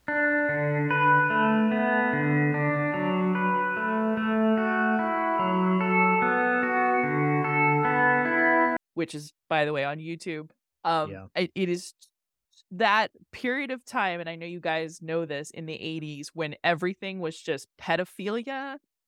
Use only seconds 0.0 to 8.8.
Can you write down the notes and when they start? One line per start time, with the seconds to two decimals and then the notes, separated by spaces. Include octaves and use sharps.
0.08 D4
0.49 D3
0.91 B4
1.30 A3
1.72 B3
2.13 D3
2.54 D4
2.94 F#3
3.35 B4
3.77 A3
4.17 A3
4.57 F#4
4.99 E4
5.39 F#3
5.81 A4
6.22 B3
6.63 F#4
7.03 D3
7.44 A4
7.85 B3
8.25 E4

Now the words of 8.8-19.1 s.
which is, by the way, on YouTube. Um, Yeah. it, it is that period of time, and I know you guys know this in the '80s when everything was just pedophilia